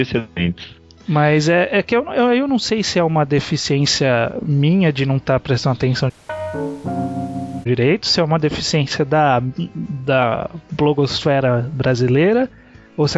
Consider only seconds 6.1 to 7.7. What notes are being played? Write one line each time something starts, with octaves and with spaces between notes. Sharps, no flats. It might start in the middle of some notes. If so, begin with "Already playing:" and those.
F#2 D#5 A#5 F#6
D#3 C#4 A4
G2 C3 F#3 C4 C#4 F5